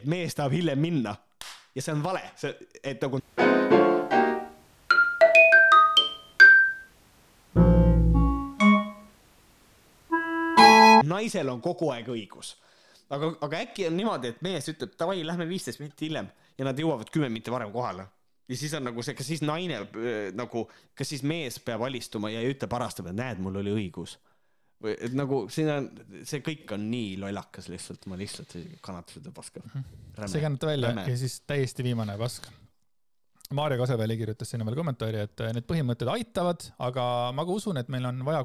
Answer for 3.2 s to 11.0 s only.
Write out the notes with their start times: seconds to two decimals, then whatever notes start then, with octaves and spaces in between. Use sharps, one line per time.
3.38 F3 G#3 B3 C4 D#4
3.70 D3 F3 A3 F4 C#5
4.11 A#3 D#4 F#4 G4
4.91 F6
5.21 E5
5.35 D#7
5.52 G6
5.72 D#6
5.97 G7
6.40 G6
7.56 A#1 E3 F3
8.14 C#4
8.60 G#3 C#6
10.12 E4
10.57 A3 G#5 B5